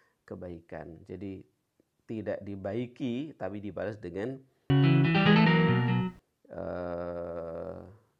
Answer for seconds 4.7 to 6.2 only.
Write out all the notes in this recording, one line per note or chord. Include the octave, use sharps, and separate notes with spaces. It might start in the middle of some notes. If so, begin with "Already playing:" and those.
Already playing: C#3 F#4
E3
E3
G3 G4
E3 G#3 G#4
A3 A4
F#3 A#3 A#4
B2
F#3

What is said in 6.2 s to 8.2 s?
uh,